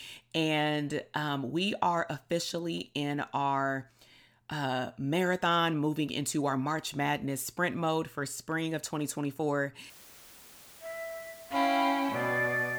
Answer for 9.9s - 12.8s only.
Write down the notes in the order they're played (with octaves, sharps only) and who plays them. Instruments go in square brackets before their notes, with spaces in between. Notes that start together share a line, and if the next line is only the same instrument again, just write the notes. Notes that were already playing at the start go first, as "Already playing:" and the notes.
[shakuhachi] E5
[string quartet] C#4 E4 G5 [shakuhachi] F5
[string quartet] B2 [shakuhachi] D5